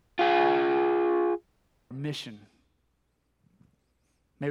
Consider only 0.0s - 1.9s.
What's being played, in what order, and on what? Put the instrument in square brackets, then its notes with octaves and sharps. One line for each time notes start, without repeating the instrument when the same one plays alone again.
[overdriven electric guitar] F4 G#4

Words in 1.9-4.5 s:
mission. May